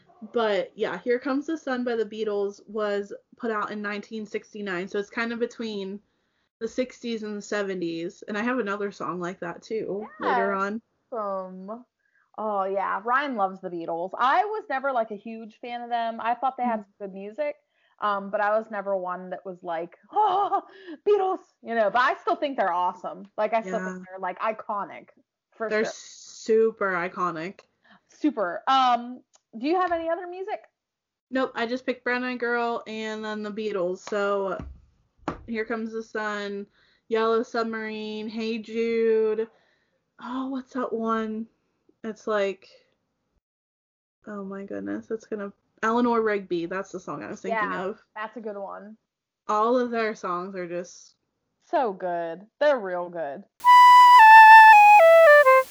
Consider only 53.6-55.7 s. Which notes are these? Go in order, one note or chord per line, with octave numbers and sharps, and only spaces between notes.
B5
A5
G#5
E5
D5
C5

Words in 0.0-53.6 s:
But yeah, Here Comes the Sun by the Beatles was put out in 1969, so it's kind of between the 60s and the 70s. And I have another song like that too later on. awesome. Oh yeah, Ryan loves the Beatles. I was never like a huge fan of them. I thought they had some good music, um, but I was never one that was like, oh, Beatles, you know. But I still think they're awesome. Like I still Yeah. think they're like iconic for They're sure. super iconic. Super. Um, do you have any other music? Nope, I just picked Brown Eyed Girl and then the Beatles. So here comes the sun, Yellow Submarine, Hey Jude. Oh, what's that one? It's like, oh my goodness, it's gonna Eleanor Rigby. That's the song I was thinking Yeah. of. That's a good one. All of their songs are just So good. They're real good.